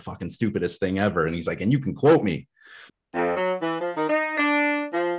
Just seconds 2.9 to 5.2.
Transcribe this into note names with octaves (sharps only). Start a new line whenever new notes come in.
F2
F#3
E3
F3
D#3
D#4
D4
F3